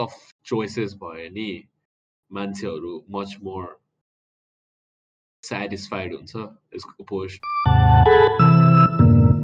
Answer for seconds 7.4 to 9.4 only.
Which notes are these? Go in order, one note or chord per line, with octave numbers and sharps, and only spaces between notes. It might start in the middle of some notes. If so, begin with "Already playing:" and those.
D6
D#2 G#2 C3 F#5 A5
G#4 A4 F#5 G#5 A5 B5
C3 E3 E6
F2 G#2 B2 D3 A#3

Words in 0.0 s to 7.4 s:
अफ चोइसेस भयो नि मान्छेहरू मच मोर सेटिस्फाइड हुन्छ as opposed